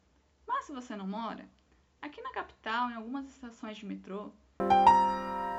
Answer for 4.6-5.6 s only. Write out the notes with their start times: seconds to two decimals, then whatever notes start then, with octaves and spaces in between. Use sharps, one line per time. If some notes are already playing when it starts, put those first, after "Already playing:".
Already playing: G3 C4 F4
4.70 G5
4.87 A#5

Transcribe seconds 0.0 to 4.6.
Mas se você não mora, aqui na capital, em algumas estações de metrô,